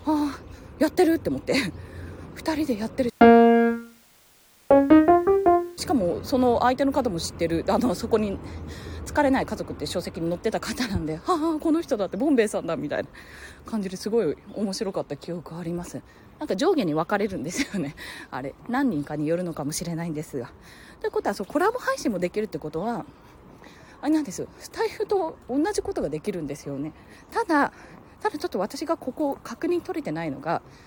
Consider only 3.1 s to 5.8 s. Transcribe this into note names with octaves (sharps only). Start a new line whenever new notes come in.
A#3
C#4
D#4
F4
G4
F4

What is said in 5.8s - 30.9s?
しかもその相手の方も知ってる。あのそこに疲れない家族って書籍に載ってた方なんで はあこの人だってボンベイさんだみたいな。感じですごい面白かった記憶あります。なんか上下に分かれるんですよね。あれ何人かによるのかもしれないんですが。ということはそうコラボ配信もできるってことはあれなんですよ。スタイフと同じことができるんですよね。ただただちょっと私がここ確認取れてないのが